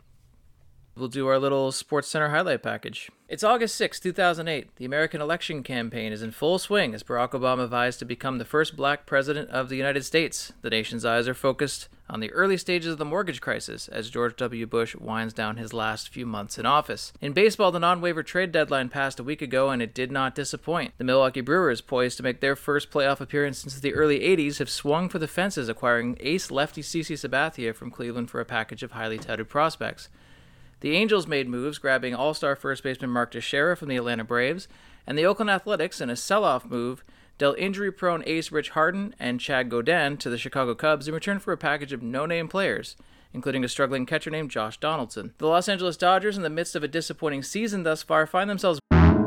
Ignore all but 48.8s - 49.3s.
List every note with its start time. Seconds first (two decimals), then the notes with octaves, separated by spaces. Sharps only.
48.91 E2 B2
49.01 G#2
49.11 A2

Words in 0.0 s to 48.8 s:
We'll do our little Sports Center highlight package. It's August sixth, two 2008. The American election campaign is in full swing as Barack Obama vies to become the first black president of the United States. The nation's eyes are focused on the early stages of the mortgage crisis as George W. Bush winds down his last few months in office. In baseball, the non waiver trade deadline passed a week ago and it did not disappoint. The Milwaukee Brewers, poised to make their first playoff appearance since the early 80s, have swung for the fences, acquiring ace lefty CC Sabathia from Cleveland for a package of highly touted prospects. The Angels made moves, grabbing all star first baseman Mark Teixeira from the Atlanta Braves, and the Oakland Athletics, in a sell off move, dealt injury prone ace Rich Harden and Chad Gaudin to the Chicago Cubs in return for a package of no name players, including a struggling catcher named Josh Donaldson. The Los Angeles Dodgers, in the midst of a disappointing season thus far, find themselves